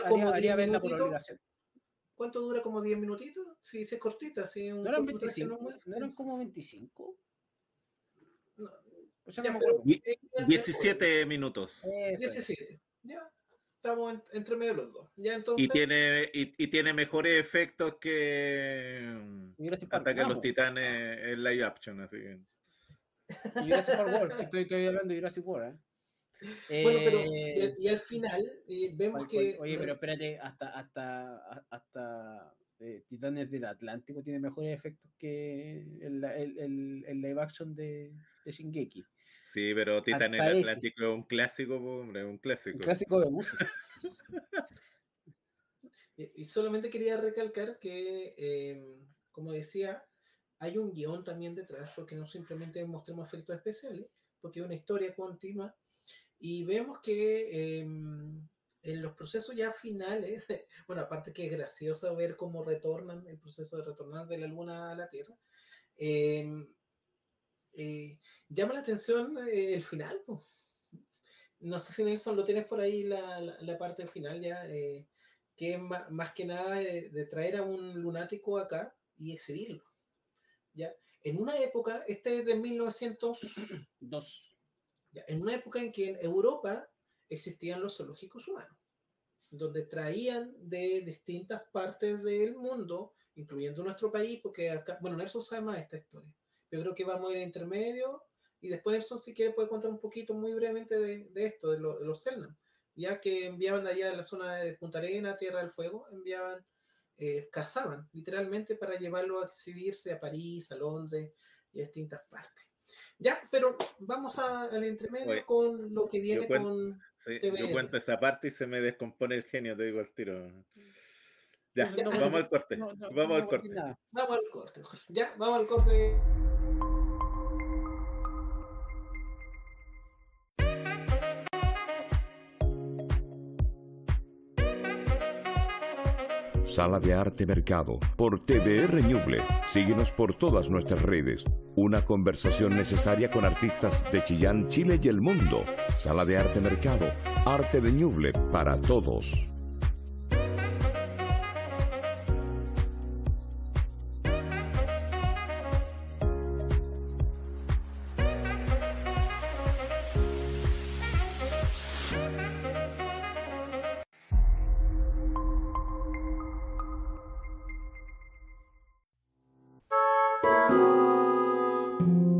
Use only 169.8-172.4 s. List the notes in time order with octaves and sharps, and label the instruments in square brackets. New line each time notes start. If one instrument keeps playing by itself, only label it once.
[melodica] A4 C#5
[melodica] E4 C#5 B5 [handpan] A4 A#4
[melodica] B3 G#4 [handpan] C4 F#4
[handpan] F3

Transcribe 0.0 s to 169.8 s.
haría, ¿Como haría 10 verla por minutitos? obligación. ¿Cuánto dura? ¿Como 10 minutitos? Sí, sí, es cortita. Sí, un ¿No eran cortometraje 25? no muy ¿No eran como 25? No, Pues ya pero- eh, ya, 17 minutos. Eso es. 17. Ya. Estamos en- entre medio los dos. Ya entonces. Y tiene, y, y tiene mejores efectos que Jurassic Park, Ataque a los. Titanes en live action, así que. Y Jurassic Park World, que estoy, estoy hablando de Jurassic World. ¿eh? Bueno, pero Eh, y al, y al final eh, vemos oye, que. oye, pero espérate, hasta, hasta, hasta eh, Titanes del Atlántico tiene mejores efectos que el, el, el- el live action de, de Shingeki. Sí, pero Titanes del ese. Atlántico es un clásico, hombre, un Un clásico. clásico de buses. Y y solamente quería recalcar que, eh, como decía, hay un guion también detrás, porque no simplemente mostremos efectos especiales, porque es una historia continua. Y vemos que eh, en los procesos ya finales, bueno, aparte que es gracioso ver cómo retornan, el proceso de retornar de la Luna a la Tierra, eh, eh, llama la atención eh, el final. No sé si Nelson lo tienes por ahí la, la, la parte final ya. eh, que es ma- más, que nada de, de traer a un lunático acá y exhibirlo. ¿ya? En una época, este es de 1900, Dos. ya, en una época en que en Europa existían los zoológicos humanos, donde traían de distintas partes del mundo, incluyendo nuestro país, porque acá, bueno, Nelson sabe más de esta historia. Yo creo que vamos a ir a intermedio y después Nelson, si quiere, puede contar un poquito muy brevemente de, esto, de, lo- de los Selnam ya que enviaban allá de la zona de Punta Arena, Tierra del Fuego, enviaban, eh, cazaban literalmente para llevarlo a exhibirse a París, a Londres y a distintas partes. Ya, pero vamos a- al entremedio Oye, con lo que viene con... Sí, TVR. yo cuento esa parte y se me descompone el genio, te digo al tiro. Ya, No, no, vamos al corte. No, no, vamos no al corte. nada. Vamos al corte. Ya, vamos al corte. Sala de Arte Mercado, por TVR Ñuble. Síguenos por todas nuestras redes. Una conversación necesaria con artistas de Chillán, Chile y el mundo. Sala de Arte Mercado, arte de Ñuble para todos.